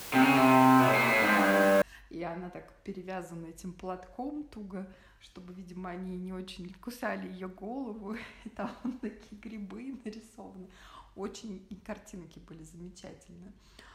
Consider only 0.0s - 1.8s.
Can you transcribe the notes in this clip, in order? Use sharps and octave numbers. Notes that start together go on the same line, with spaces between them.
C3
C#3
C3
B2
A2
A#2
A2
G#2
G2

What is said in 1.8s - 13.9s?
и она так перевязана этим платком туго, чтобы, видимо, они не очень кусали ее голову, и там такие грибы нарисованы. Очень и картинки были замечательные.